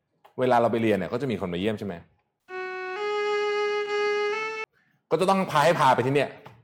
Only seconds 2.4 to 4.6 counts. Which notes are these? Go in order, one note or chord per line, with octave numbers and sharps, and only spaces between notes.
F#4
G#4
G#4
A4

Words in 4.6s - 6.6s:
ก็จะต้องพาให้พาไปที่เนี่ย